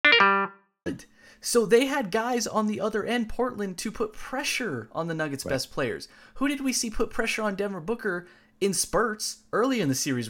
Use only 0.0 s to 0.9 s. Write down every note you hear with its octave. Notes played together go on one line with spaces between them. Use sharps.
D4
A#4
G3